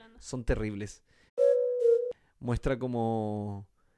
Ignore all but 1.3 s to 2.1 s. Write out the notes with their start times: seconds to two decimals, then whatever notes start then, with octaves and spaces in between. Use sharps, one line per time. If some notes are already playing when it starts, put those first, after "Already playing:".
1.38 B4 C#5
1.81 A#4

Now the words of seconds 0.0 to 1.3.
Son terribles.